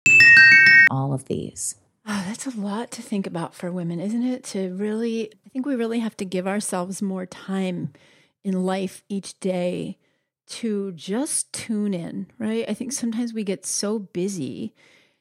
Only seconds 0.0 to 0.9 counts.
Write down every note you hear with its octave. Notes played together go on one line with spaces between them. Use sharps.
E7
A#6
G6
C#7
A#6